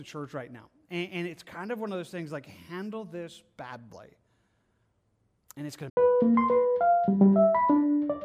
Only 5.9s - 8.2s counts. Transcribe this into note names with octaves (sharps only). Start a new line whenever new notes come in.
B4
A#3
C6
B4
F5
G3
G3
E5
B5
D4
D5